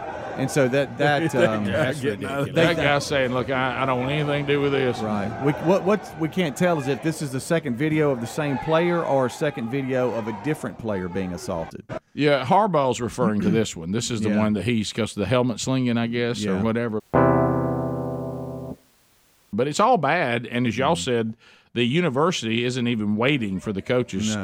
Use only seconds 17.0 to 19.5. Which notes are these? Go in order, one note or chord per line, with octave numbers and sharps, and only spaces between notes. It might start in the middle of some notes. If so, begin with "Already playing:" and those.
E2 C3 B3 E4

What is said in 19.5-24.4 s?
But it's all bad. And as y'all said, the university isn't even waiting for the coaches No.